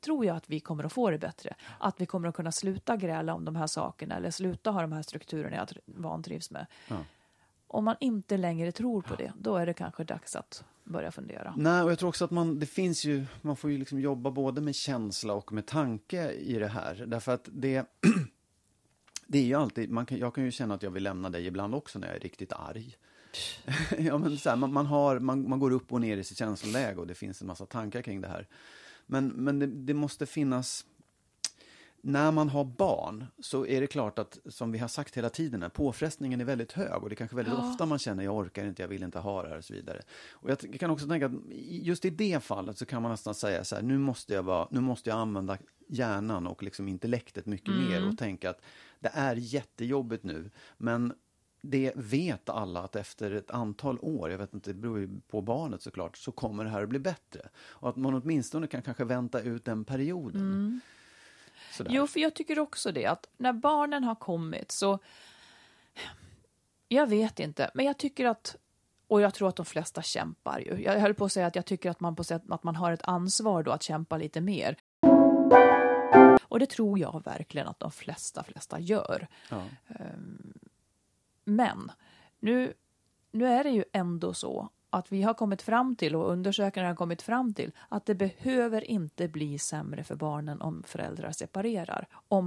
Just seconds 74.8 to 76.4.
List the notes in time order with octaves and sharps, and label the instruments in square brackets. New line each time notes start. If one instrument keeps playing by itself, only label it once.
[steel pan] C4 C#4 E4
B4 D5 F#5 G5
G#5
C4 E4 G4 F5 G5 A5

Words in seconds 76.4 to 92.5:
Och det tror jag verkligen att de flesta, flesta gör. Ja. Men nu, nu är det ju ändå så att vi har kommit fram till och undersökare har kommit fram till att det behöver inte bli sämre för barnen om föräldrar separerar, om